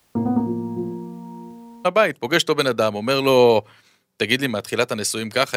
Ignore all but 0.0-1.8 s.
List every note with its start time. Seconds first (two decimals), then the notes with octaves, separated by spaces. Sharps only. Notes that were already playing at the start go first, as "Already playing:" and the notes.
0.15 A2 A#3
0.25 B3
0.36 A#3
0.46 F3
0.76 F3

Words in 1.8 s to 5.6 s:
הבית, פוגש אותו בן אדם, אומר לו, תגיד לי, מהתחילת הנישואים ככה,